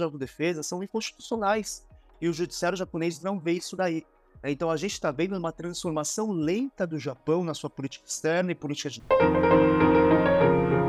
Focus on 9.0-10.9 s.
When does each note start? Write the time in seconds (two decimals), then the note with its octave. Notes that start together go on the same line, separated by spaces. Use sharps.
9.11 C5
9.20 F2 D#3 A#4
9.35 C5
9.43 A#4
9.51 F2 D#3 C5
9.80 F2 D#3 A#4
9.95 A#4
10.11 F2 D#4
10.14 D#3
10.26 C#5
10.40 F2 C#3 F3 A#4
10.71 C#3 F3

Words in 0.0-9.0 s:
de autodefesa são inconstitucionais. E o judiciário japonês não vê isso daí. Então a gente está vendo uma transformação lenta do Japão na sua política externa e política de